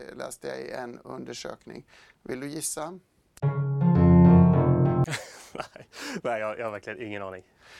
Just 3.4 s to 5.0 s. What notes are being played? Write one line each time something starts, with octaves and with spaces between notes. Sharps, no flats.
C#3
F3
F2
F#2
F1
C3